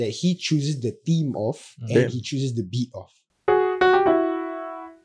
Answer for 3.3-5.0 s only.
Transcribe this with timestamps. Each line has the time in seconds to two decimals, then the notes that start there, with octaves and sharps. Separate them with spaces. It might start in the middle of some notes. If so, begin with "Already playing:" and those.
3.48 F#4 G#4
3.81 F#4
3.93 G4
4.06 E4 F#4